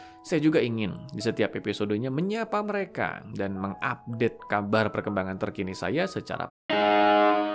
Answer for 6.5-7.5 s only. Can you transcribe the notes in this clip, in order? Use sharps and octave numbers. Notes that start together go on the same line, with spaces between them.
D#4 G#4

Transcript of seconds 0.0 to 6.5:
saya juga ingin di setiap episodenya menyapa mereka dan mengupdate kabar perkembangan terkini saya secara